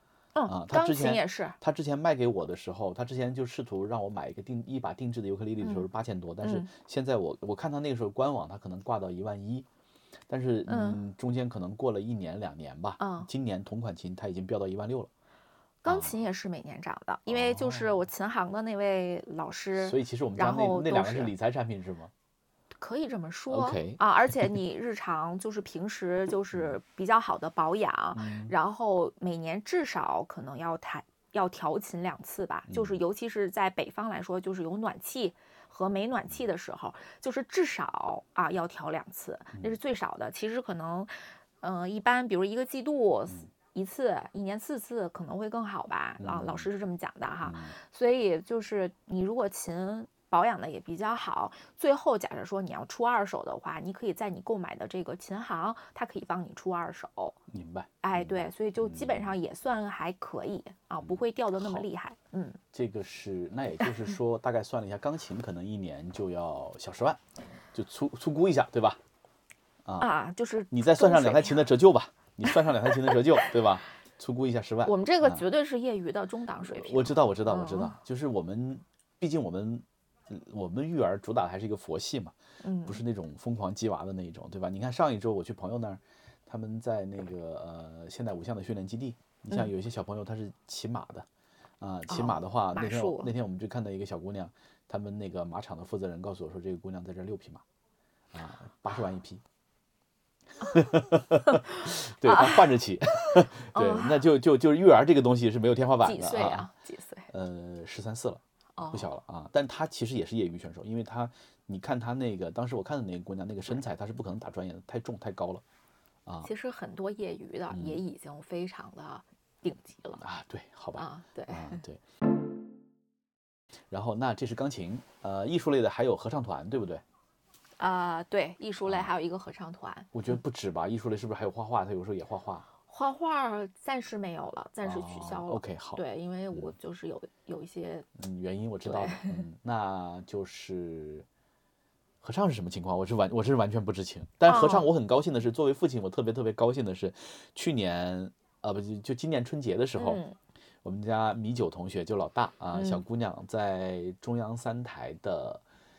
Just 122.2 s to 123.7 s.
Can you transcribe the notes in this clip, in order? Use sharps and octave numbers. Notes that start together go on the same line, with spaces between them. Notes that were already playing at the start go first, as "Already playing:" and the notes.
D3 A3 C4 F4 A4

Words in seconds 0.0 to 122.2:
嗯啊，他钢之前琴也是，他之前卖给我的时候，他之前就试图让我买一个定一把定制的尤克里里的时候是八千多，但是嗯现在我我看他那个时候官网，他可能挂到一万一，但是嗯中间可能过了一年两年吧，嗯今年同款琴它已经飙到一万六了，钢琴也是每年涨的，因为就是我琴行的那位老师，哦所以其实我们家那那两个是理财产品是吗？可以这么说啊，而且你日常就是平时就是比较好的保养，嗯然后每年至少可能要弹要调琴两次吧，就是嗯。尤其是在北方来说，就是有暖气和没暖气的时候，就是至少啊要调两次，那是最少的。其实可能，嗯、一般比如一个季度。嗯。一次，一年四次可能会更好吧。老老嗯。师是这么讲的哈，嗯。所以就是你如果琴保养的也比较好。最后假设说你要出二手的话，你可以在你购买的这个琴行，它可以帮你出二手。明白。哎，对，所以就基本上也算还可以啊，不会掉的那么厉害。嗯，这个是，那也就是说，大概算了一下，钢琴可能一年就要小十万，就粗粗估一下，对吧？啊，就是你再算上两台琴的折旧吧，你算上两台琴的折旧，对吧？粗估一下十万。我们这个绝对是业余的中档水平。我知道，我知道，我知道，就是我们，毕竟我们，我们育儿主打的还是一个佛系嘛，嗯，不是那种疯狂鸡娃的那一种，对吧？你看上一周我去朋友那儿，他们在那个呃现代五项的训练基地，你像有一些小朋友他是骑马的，啊，骑马的话，那天那天我们就看到一个小姑娘，他们那个马场的负责人告诉我说，这个姑娘在这六匹马，啊，八十万一匹。对他换着骑，对，那就就就是育儿这个东西是没有天花板的。几岁啊？几岁？呃，十三四了，不小了啊。但他其实也是业余选手，因为他，你看他那个当时我看的那个姑娘，那个身材，他是不可能打专业的，太重太高了啊。其实很多业余的也已经非常的顶级了啊。对，好吧。啊，对，啊对。